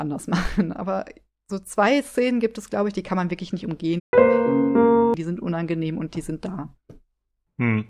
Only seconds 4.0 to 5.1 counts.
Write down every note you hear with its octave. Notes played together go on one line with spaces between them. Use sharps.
B4
A#3 C5
C#3
A#3